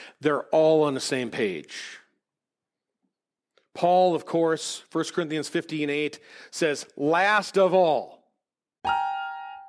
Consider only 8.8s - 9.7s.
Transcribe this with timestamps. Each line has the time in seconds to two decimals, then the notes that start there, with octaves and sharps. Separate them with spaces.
8.85 G5 G#5 A#5 F6